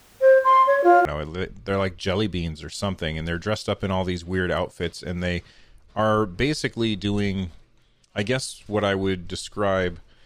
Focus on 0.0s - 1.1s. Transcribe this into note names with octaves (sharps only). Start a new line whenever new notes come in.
C5
C6
C#5
F4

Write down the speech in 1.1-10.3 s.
know, they're like jelly beans or something, and they're dressed up in all these weird outfits, and they are basically doing, I guess, what I would describe